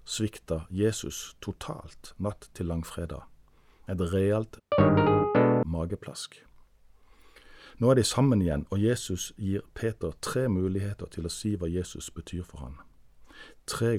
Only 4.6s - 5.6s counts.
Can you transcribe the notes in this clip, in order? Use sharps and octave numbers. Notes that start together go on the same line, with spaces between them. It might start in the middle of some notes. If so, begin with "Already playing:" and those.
D5
G#1 G2 D#3 G#3 C#5
A#4
G#4
B2 G#3 B3 D4 A4